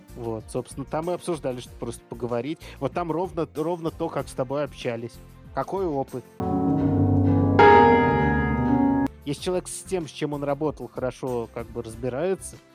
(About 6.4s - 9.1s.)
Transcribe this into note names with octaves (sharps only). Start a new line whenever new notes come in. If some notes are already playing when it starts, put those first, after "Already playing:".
Already playing: F2 A2 F#3
C#3
D#3
G1
G1
C#3
E3
G#3
E2 G#4 A#4
C3
C3
D2
D2
C3
B2
C#4
B2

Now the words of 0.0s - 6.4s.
Вот, собственно, там мы обсуждали, что просто поговорить. Вот там ровно, ровно то, как с тобой общались. Какой опыт?